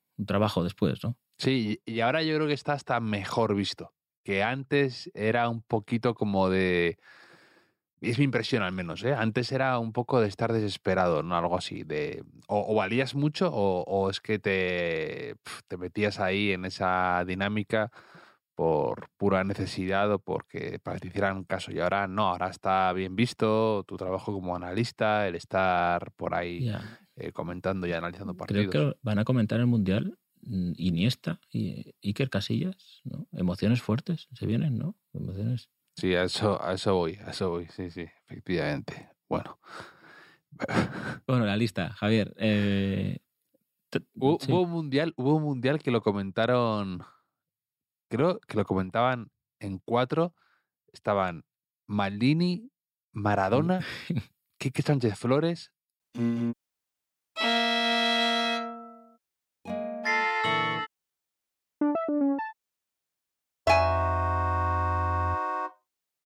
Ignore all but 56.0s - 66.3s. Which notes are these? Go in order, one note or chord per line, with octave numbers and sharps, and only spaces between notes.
A#2
A#3 E5
G#3 A#3 G#5
F4 A4 A6 A#6 C7
A#2 D3 E3 C#6 E6 F#7
D4
E5
D4
C#4
A5
F2 D#4 F#4 C5 E5 G#5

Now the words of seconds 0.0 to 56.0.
un trabajo después, ¿no? Sí, y ahora yo creo que está hasta mejor visto que antes era un poquito como de... Es mi impresión al menos, ¿eh? Antes era un poco de estar desesperado, ¿no? Algo así, de... O, valías mucho o, es que te, te metías ahí en esa dinámica por pura necesidad o porque para que te hicieran caso. Y ahora no, ahora está bien visto tu trabajo como analista, el estar por ahí eh, comentando y analizando partidos. Creo que van a comentar el Mundial Iniesta y Iker Casillas, ¿no? Emociones fuertes se vienen, ¿no? Emociones. Sí, a eso, a eso voy, a eso voy, sí, sí, efectivamente. Bueno. Bueno, la lista, Javier. Eh, hubo, un mundial, hubo un mundial que lo comentaron, creo que lo comentaban en cuatro. Estaban Maldini, Maradona, Quique Sánchez Flores,